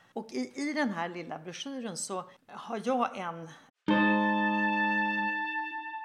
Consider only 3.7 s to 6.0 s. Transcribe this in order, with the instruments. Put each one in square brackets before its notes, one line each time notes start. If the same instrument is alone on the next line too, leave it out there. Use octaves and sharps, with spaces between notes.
[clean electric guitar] G#3 C5 [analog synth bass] D#4 [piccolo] A5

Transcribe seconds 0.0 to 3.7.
Och i, i den här lilla broschyren så har jag en